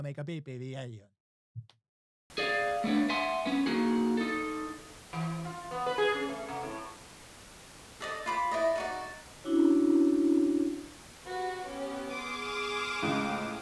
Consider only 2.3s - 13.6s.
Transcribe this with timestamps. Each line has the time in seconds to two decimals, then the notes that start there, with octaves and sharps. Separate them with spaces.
2.38 G#4 D5 F5
2.84 A3 B3 D4 C#5
3.09 E5 F#5 G#5 A5 C6
3.46 B3 C#4
3.66 A#3 D#4 F#4 G#4
4.17 D#4 A4
5.13 E3
5.45 F4
5.71 B3
5.86 B4
5.98 G#4
6.14 C#4
6.29 A3
6.48 C3
6.63 A2
8.00 A4 D5 D#5
8.26 F4 B5 D6
8.51 E4 D5 D#5
8.75 D#4 F#4 D5
9.44 C#4 D4 E4 F#4 C#5
11.26 F#4 G4 B4
11.64 B3 C#4 G4
12.11 G#4 C6 D6 D#6 F6 E7
13.03 C#2 A2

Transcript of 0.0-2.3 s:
amelyik a PPV eljön.